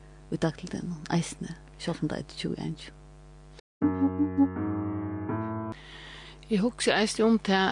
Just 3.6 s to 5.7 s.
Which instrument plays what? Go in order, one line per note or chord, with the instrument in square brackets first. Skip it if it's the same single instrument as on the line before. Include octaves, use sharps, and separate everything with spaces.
[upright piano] F#2 [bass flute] D4
[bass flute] C#4
D4
C#4
[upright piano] G#2
A2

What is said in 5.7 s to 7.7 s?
Jeg husker eisne om til